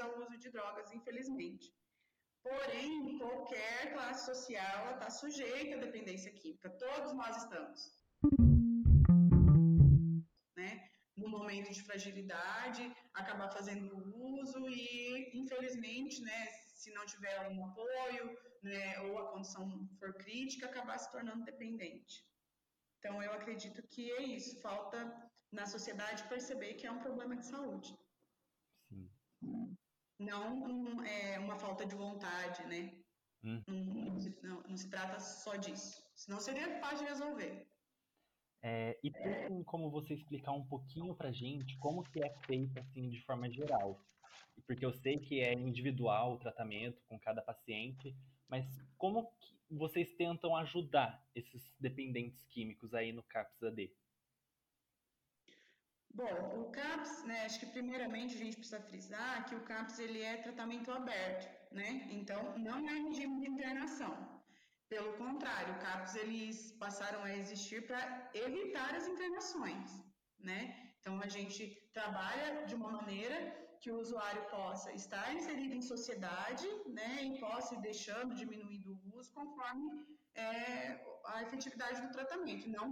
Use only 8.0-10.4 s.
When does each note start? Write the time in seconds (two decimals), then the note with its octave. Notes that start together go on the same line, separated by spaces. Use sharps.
8.24 D4
8.32 C#4
8.39 E1 D2 C#3 A#3
8.85 E1 D2 C#3
9.09 F3
9.31 E1 D2 C#3 F3
9.48 D3
9.55 E3
9.77 E1 D2 C#3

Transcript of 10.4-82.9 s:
né? No momento de fragilidade, acabar fazendo uso e, infelizmente, né, se não tiver um apoio, né, ou a condição for crítica, acabar se tornando dependente. Então, eu acredito que é isso, falta na sociedade perceber que é um problema de saúde. Sim. Não um, é, uma falta de vontade, né? Hum. Não, não, não, se trata só disso. Senão seria fácil de resolver. É, e tem como você explicar um pouquinho pra gente como que é feito assim de forma geral? Porque eu sei que é individual o tratamento com cada paciente, mas como vocês tentam ajudar esses dependentes químicos aí no CAPS-AD? Bom, o CAPS, né, acho que primeiramente a gente precisa frisar que o CAPS ele é tratamento aberto, né? Então não é regime de internação. Pelo contrário, o CAPS eles passaram a existir para evitar as internações, né? Então a gente trabalha de uma maneira que o usuário possa estar inserido em sociedade, né, e possa ir deixando, diminuindo o uso conforme é, a efetividade do tratamento, não